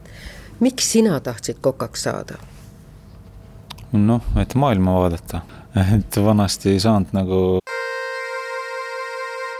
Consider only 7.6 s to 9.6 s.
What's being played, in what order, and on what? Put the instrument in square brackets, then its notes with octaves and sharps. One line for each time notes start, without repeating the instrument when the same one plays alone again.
[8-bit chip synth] A#4 C5